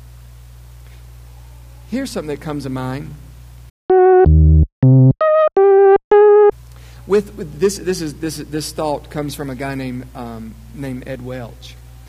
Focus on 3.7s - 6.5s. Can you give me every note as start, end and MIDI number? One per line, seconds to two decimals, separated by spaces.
3.90 4.24 66
4.26 4.63 39
4.83 5.11 48
5.21 5.47 75
5.57 5.96 67
6.11 6.49 68